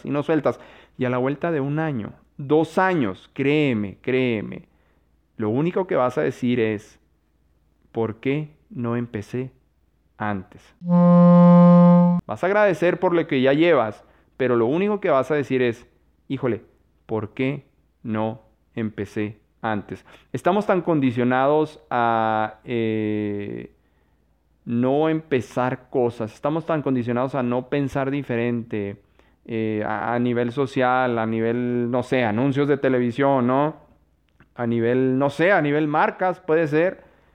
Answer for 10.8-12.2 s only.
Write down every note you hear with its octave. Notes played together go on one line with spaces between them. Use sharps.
F3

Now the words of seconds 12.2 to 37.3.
Vas a agradecer por lo que ya llevas, pero lo único que vas a decir es, híjole, ¿por qué no empecé antes? Estamos tan condicionados a eh, no empezar cosas, estamos tan condicionados a no pensar diferente eh, a, nivel social, a nivel, no sé, anuncios de televisión, ¿no? A nivel, no sé, a nivel marcas, puede ser